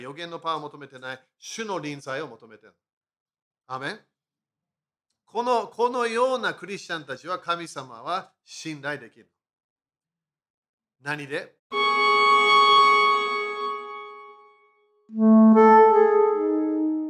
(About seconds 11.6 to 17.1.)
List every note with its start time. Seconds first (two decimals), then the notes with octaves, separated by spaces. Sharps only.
11.74 G#4 C#6
15.12 A3
15.55 A4
15.87 G#4
16.32 D#4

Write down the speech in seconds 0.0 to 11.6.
予言のパワーを求めてない。主の臨在を求めてる。アメンこのこのようなクリスチャンたちは神様は信頼できる。何で？